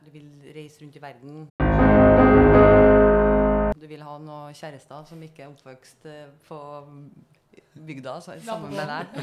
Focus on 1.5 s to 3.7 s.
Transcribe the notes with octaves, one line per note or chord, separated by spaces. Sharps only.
G#1
G#2 G#3 C4 G#4
G#1
G#2 G#3 C4 G#4
G#1
G#2 G#3 C4 G#4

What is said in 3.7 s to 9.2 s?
Du vil ha noen kjærester som ikke er oppvokst eh, på bygda så, sammen med deg.